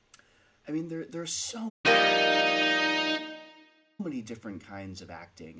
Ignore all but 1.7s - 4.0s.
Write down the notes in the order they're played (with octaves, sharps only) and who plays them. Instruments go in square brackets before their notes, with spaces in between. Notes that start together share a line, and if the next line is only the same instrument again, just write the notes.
[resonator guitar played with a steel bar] F3 G3 A#3 [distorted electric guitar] D#4 D#5